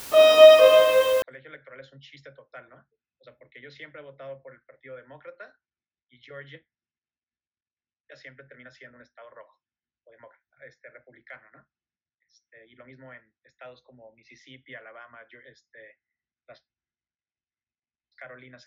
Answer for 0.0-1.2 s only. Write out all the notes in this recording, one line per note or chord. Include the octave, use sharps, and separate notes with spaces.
D#5
C5